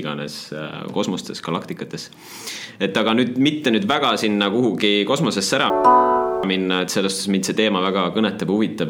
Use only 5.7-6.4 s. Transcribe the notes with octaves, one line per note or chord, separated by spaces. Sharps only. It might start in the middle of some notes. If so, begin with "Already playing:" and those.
Already playing: F#3 A3 D4
B3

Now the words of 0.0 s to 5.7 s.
iganes äh, kosmostes, galaktikates. et aga nüüd mitte nüüd väga sinna kuhugi kosmosesse ära